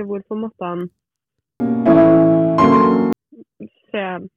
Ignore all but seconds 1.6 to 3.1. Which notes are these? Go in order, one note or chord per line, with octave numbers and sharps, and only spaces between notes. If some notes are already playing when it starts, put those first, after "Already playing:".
Already playing: B2 G3 A#3 C#4
A2 E3 A3 C#4 E4
D3 F#3 A#3 C#4 C6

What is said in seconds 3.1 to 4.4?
se,